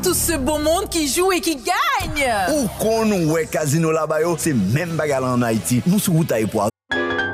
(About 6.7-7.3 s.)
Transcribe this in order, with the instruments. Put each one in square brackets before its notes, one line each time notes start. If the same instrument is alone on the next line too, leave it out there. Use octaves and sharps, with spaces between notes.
[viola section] C4 F4 G#4 B4 D5 [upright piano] G#6
[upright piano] G#6
G6